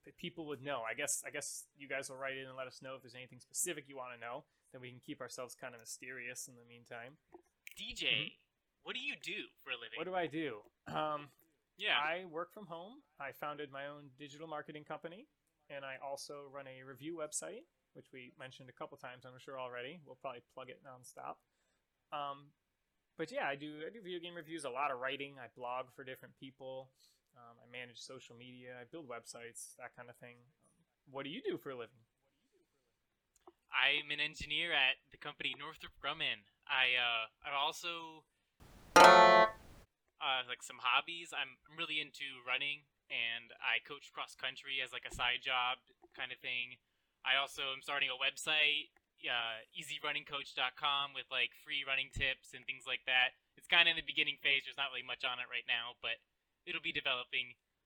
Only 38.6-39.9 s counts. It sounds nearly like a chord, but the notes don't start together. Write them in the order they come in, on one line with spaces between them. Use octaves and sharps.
F3 F#3 A3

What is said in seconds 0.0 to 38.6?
that people would know? I guess I guess you guys will write in and let us know if there's anything specific you want to know. Then we can keep ourselves kind of mysterious in the meantime. DJ, what do you do for a living? What do I do? Um, yeah. I work from home. I founded my own digital marketing company, and I also run a review website, which we mentioned a couple times, I'm sure already. We'll probably plug it nonstop. Um, but yeah, I do I do video game reviews, a lot of writing. I blog for different people. Um, I manage social media. I build websites, that kind of thing. Um, what do you do for a living? I'm an engineer at the company Northrop Grumman. I uh, I also